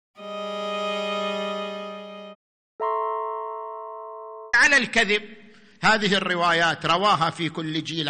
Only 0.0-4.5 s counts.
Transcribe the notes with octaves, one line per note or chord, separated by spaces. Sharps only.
G3 G#4 D#5
A4 E5 A#5 C6 C#6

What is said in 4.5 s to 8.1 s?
على الكذب. هذه الروايات رواها في كل جيل